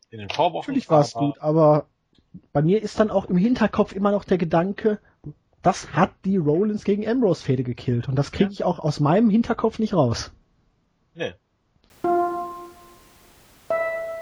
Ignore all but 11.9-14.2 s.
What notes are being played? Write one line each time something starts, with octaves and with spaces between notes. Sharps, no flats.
F4
E5